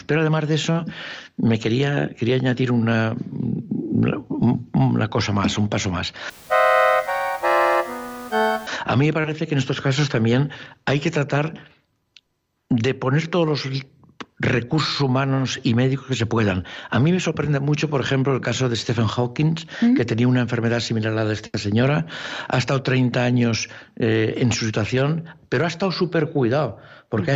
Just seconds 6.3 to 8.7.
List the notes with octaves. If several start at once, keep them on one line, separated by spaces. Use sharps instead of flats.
C5 D#5 E5 F#5
C#5 F#5 G5 A#5
F4 C5 D5 E5 G#5 A#5
B3
A3 A4 F#5 G6